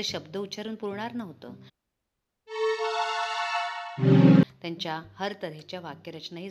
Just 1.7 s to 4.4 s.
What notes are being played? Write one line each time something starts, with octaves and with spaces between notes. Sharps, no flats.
A4 A#5 C#6
F5 A5 A#5 C#6 E6 F#6
C3 D#3 F3 G3 C4 C#4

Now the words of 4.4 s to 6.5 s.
त्यांच्या हर तऱ्हेच्या वाक्यरचनाही